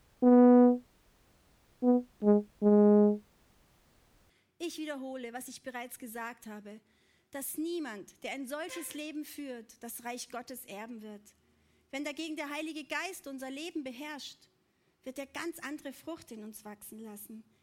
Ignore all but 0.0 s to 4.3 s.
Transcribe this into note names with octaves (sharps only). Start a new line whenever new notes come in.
B3
B3
G#3
G#3